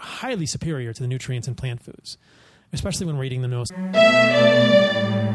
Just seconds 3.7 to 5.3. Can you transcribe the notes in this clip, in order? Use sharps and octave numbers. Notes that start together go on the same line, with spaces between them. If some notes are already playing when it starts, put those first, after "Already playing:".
Already playing: F#3
B2 A3 E5
D5
A2 G3